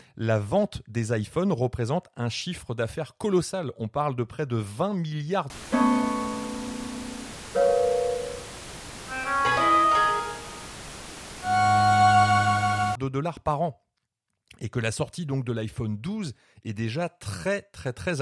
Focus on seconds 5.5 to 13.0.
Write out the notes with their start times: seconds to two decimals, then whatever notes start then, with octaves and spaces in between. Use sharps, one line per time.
5.72 A3 B3 C#4 D#5 C#6
7.55 A#4 B4 C#5 F5
9.10 C4
9.25 C#4
9.45 G#4 B4
9.57 E4 D#5
9.91 G#4 A#4
11.43 G#2 F#5 C#6 F6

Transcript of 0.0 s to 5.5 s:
la vente des iPhones représente un chiffre d'affaires colossal. On parle de près de 20 milliards